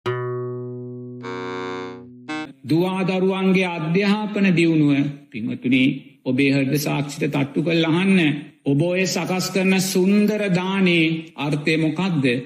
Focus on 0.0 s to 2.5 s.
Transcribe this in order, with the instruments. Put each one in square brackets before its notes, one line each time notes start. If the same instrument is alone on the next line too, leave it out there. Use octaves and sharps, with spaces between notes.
[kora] B2
[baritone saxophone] F#2
D#3